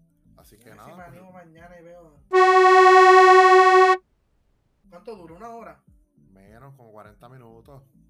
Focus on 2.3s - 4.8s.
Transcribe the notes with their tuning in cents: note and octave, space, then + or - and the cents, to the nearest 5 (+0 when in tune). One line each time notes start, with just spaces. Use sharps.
F#4 +10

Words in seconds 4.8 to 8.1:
¿Cuánto dura? ¿Una hora? Menos, como 40 minutos.